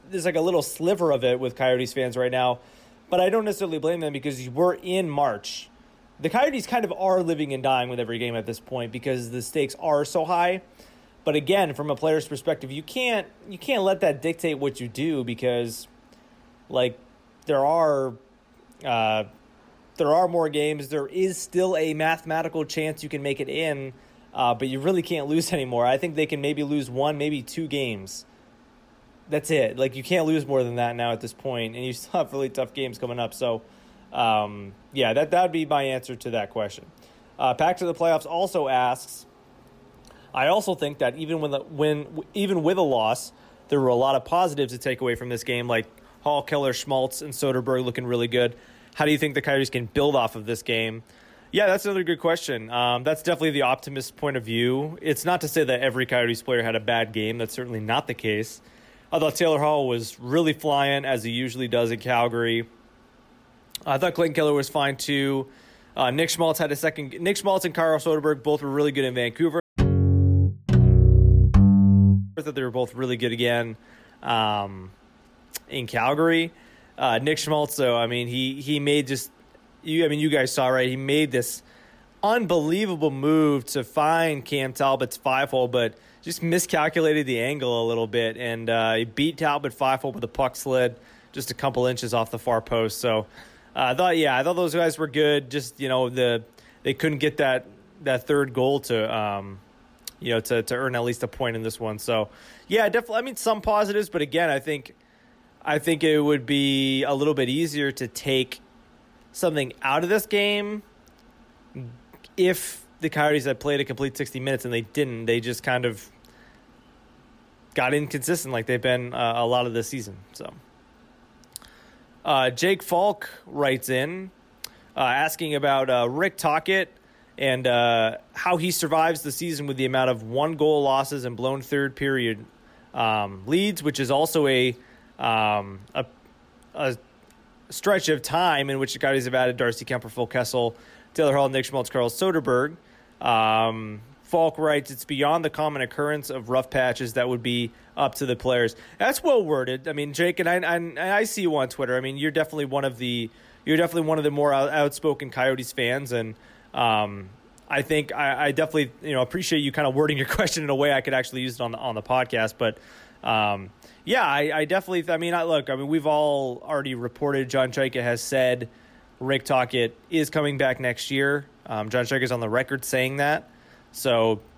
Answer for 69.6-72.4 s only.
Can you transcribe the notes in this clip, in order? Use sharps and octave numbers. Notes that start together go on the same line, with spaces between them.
F#2 C#3
B1 F#2
G2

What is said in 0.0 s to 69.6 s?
There's like a little sliver of it with Coyotes fans right now, but I don't necessarily blame them because we're in March. the Coyotes kind of are living and dying with every game at this point because the stakes are so high. But again, from a player's perspective, you can't you can't let that dictate what you do because, like, there are uh, there are more games. There is still a mathematical chance you can make it in, uh, but you really can't lose anymore. I think they can maybe lose one, maybe two games. That's it. Like you can't lose more than that now at this point, and you still have really tough games coming up. So, um, yeah, that that would be my answer to that question. Uh, Back to the playoffs also asks. I also think that even when the, when even with a loss, there were a lot of positives to take away from this game, like Hall, Keller, Schmaltz, and Soderberg looking really good. How do you think the Coyotes can build off of this game? Yeah, that's another good question. Um, that's definitely the optimist point of view. It's not to say that every Coyotes player had a bad game. That's certainly not the case. I thought Taylor Hall was really flying as he usually does in Calgary. I thought Clayton Keller was fine too. Uh, Nick Schmaltz had a second. Nick Schmaltz and Carl Soderberg both were really good in Vancouver.